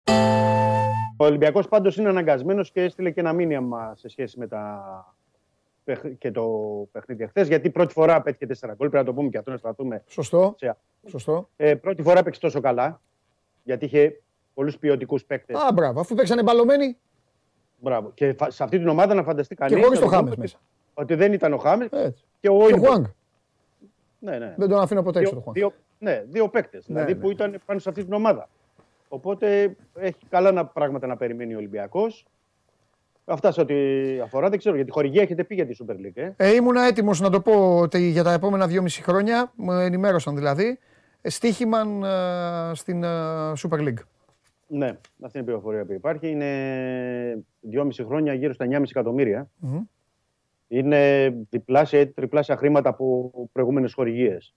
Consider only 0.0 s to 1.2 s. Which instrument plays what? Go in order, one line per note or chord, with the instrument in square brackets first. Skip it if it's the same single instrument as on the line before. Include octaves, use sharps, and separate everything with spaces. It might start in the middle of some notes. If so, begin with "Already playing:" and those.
[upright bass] A2 [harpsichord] A3 G4 A4 [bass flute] C5 [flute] A5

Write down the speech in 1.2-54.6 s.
Ο Ολυμπιακός πάντως είναι αναγκασμένος και έστειλε και ένα μήνυμα σε σχέση με τα. παιχ- και το παιχνίδι χθε. Γιατί πρώτη φορά πέτυχε 4 γκολ. Πρέπει να το πούμε και αυτό να σταθούμε. Σωστό. Σε... Σωστό. Ε, πρώτη φορά παίξει τόσο καλά. Γιατί είχε πολλούς ποιοτικούς παίκτες. Α, μπράβο, αφού παίξανε μπαλωμένοι. Μπράβο. Και φα- σε αυτή την ομάδα να φανταστεί κανείς. Και χωρίς το Χάμες μέσα. Ότι δεν ήταν ο Χάμες και ο Και ο Όλμπερ. Χουάνγκ. Ναι, ναι. Δεν τον αφήνω ποτέ έξω Δύο- το Χουάνγκ. Δύο, ναι, δύο παίκτες. δηλαδή ναι. που ήταν πάνω σε αυτή την ομάδα. Οπότε έχει καλά να, πράγματα να περιμένει ο Ολυμπιακός. Αυτά σε ό,τι αφορά δεν ξέρω γιατί χορηγία έχετε πει για τη Super League. Ε; Ε, ήμουνα έτοιμος να το πω ότι για τα επόμενα δυόμιση χρόνια, μου ενημέρωσαν δηλαδή, ε, στοίχημαν ε, στην ε, Super League. Ναι, αυτή είναι η πληροφορία που υπάρχει. Είναι 2,5 χρόνια γύρω στα 9,5 εκατομμύρια. Μμμ. Είναι διπλάσια ή τριπλάσια χρήματα από προηγούμενες χορηγίες.